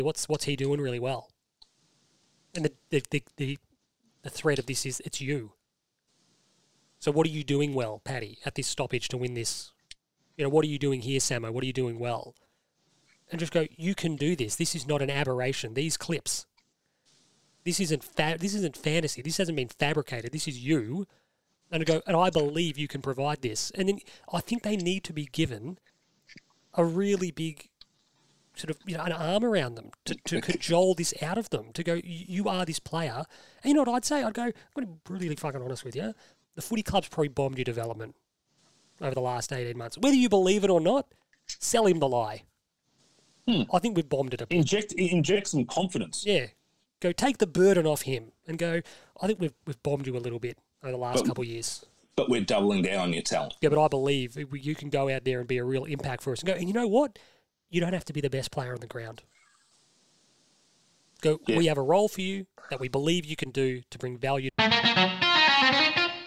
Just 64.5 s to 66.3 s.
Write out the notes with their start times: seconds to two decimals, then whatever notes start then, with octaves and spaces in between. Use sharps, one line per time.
64.59 A3
64.72 A#3
64.85 A#3
64.97 F#3
65.23 F4
65.36 D#4
65.49 C#4
65.63 C4
65.73 C#4
65.80 D#4
65.98 F4